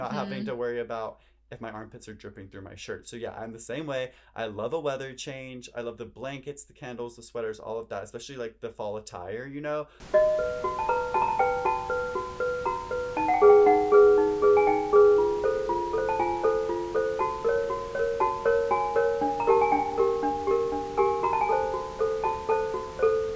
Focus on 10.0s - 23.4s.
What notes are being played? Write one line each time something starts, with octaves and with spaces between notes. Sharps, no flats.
F#4 D#5
B4
F#4
A5
B4 A#5
F#4 A5
A#5
A5
B4 G5
F#4 A5
B4
F#4
B4
F#4 A#5
B4
D#4 A5
F#5
G5
G#4 B4
G5
D#4 F#5
G#4 B4
D#4
G#4 B4
G#5
D#4 G5
G#4 B4
F4
A4 C5
F4
A4 C5
A5
F4 G#5
A4 C5
F4
A4 C5
F#4 A5
A#4 C#5
F#4
A#4 C#5
F#4 A5
A#4 C#5
F#4 G#5
A#4 C#5
D4
A#5
G4 A#4 A5
G#5
D4 G5
G4 A#4
D4
G4 A#4
D4
G4 A#4 G#5
F#4 A#5
A5
G#5
A4 C5 A5
F#4
A4 C5
F#4 A5
A4 C5 A5
F#4
A4 C5